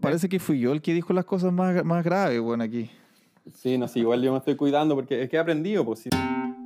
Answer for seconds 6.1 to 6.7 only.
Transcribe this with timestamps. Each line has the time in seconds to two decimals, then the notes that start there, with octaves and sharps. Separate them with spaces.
6.12 C3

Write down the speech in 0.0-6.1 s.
Parece que fui yo el que dijo las cosas más, más graves, weón, aquí. Sí, no sé, igual yo me estoy cuidando porque es que he aprendido, pues si